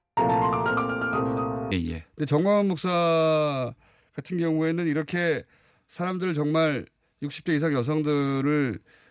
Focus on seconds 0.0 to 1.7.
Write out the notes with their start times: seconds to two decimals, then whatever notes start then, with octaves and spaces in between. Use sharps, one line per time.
0.17 C2 A#2 F3 A3 A#5
0.29 A5
0.42 C6
0.53 D6
0.65 A#2 A3 C4 F6
0.77 D6
0.89 F6
1.01 F6
1.13 C2 A#2 A3 C4 D#6
1.37 D#6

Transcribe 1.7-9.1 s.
예. 근데 정광훈 목사 같은 경우에는 이렇게 사람들 정말 60대 이상 여성들을